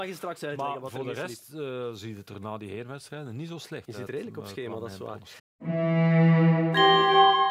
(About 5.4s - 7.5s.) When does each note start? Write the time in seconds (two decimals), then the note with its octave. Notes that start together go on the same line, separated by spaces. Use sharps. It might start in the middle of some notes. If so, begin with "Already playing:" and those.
5.64 E3
6.74 G4 C6 G#6 A#6 G7